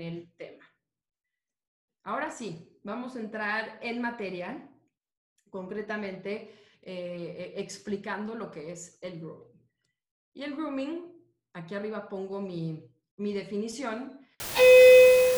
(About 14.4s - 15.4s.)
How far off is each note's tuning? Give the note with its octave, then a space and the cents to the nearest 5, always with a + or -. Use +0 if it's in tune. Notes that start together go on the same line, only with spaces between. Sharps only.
B4 +45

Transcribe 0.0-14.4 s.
el tema. Ahora sí, vamos a entrar en materia, concretamente eh, explicando lo que es el grooming. Y el grooming, aquí arriba pongo mi, definición